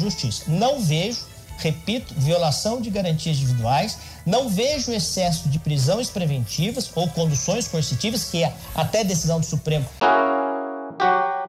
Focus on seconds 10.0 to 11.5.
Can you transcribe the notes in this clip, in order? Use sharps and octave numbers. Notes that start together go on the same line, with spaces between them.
A#3 C#4 E4 F#4 G#4 A#4
F#3 F#4 G4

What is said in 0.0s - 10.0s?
Justiça. Não vejo, repito, violação de garantias individuais, não vejo excesso de prisões preventivas ou conduções coercitivas, que é até decisão do Supremo